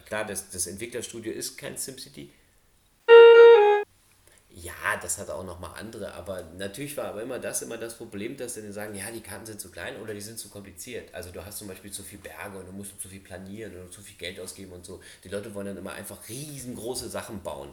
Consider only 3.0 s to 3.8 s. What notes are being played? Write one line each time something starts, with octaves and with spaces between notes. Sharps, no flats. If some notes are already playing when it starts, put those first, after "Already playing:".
A#4
A#4
G#4